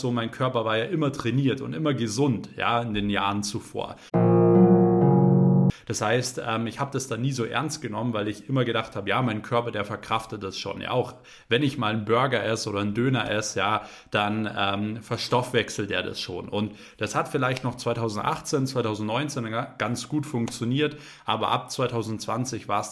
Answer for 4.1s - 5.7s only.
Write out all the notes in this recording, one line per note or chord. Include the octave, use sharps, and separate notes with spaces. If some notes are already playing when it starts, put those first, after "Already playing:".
A#1
F#3
C#3